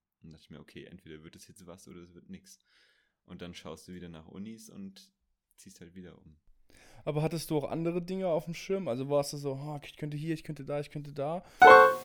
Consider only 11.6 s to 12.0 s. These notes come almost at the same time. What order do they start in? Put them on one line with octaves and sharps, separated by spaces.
F#5 A4 C5 C#6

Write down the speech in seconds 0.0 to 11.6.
Und dachte ich mir, okay, entweder wird es jetzt was oder es wird nichts. Und dann schaust du wieder nach Unis und ziehst halt wieder um. Aber hattest du auch andere Dinge auf dem Schirm? Also warst du so, oh, ich könnte hier, ich könnte da, ich könnte da.